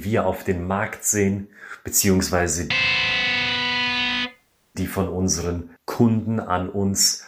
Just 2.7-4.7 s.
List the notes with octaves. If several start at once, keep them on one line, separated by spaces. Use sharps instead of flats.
B3 C5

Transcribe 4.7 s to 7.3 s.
die von unseren Kunden an uns